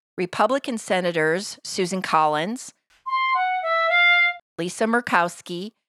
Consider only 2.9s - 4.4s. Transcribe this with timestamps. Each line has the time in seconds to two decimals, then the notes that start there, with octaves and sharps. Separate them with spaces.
3.06 C6
3.34 F#5
3.62 E5
3.89 F5